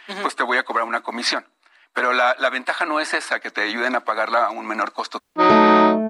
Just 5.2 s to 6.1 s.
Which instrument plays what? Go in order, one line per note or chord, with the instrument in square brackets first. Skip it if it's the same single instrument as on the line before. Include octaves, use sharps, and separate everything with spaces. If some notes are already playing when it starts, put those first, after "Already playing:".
[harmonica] F#3 D#4 D#5
[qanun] A3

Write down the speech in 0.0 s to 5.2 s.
pues te voy a cobrar una comisión. Pero la, ventaja no es esa, que te ayuden a pagarla a un menor costo